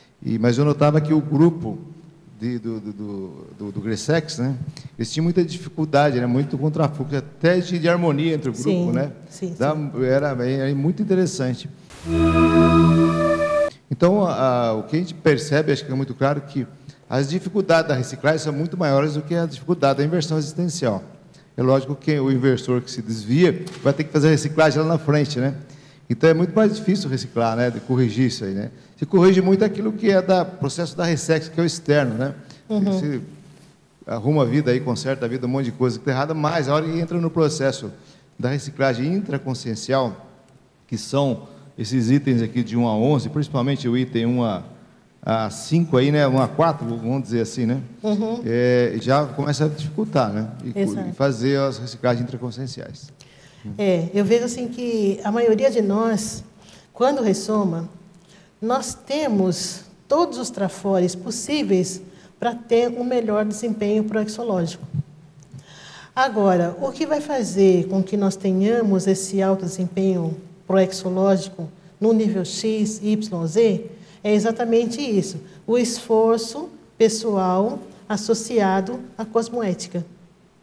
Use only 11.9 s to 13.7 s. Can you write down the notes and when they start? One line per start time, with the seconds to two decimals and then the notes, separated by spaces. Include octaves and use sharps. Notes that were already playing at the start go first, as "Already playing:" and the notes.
12.02 E2 E4 D#6
12.79 D5